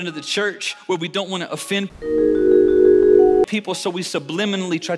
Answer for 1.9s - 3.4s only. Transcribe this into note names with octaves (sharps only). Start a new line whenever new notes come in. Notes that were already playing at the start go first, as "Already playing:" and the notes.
A#3 D#4 F#4 A#4
G#4
F#4
G#4
F#4
G#4
G#4
F#5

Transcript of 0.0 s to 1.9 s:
into the church where we don't want to offend